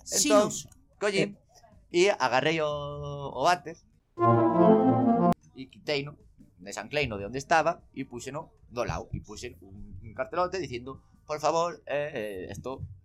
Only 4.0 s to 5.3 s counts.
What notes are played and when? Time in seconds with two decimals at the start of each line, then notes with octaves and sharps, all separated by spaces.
4.20 A#2 F4
4.36 E4
4.51 F3 E4
4.56 A3
4.68 C4
4.83 A#2 C4
5.04 A#3
5.15 F3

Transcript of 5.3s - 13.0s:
e quiteino de San Kleino de onde estaba e puxeno do lado e puxen un, un cartelote dicindo por favor, eh, esto